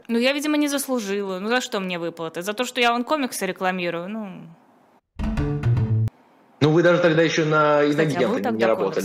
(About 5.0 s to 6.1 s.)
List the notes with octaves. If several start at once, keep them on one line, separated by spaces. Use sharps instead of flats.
G3 A3
D3
A#2
A2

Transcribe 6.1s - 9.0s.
Ну, вы даже тогда еще на иногенты а не работали.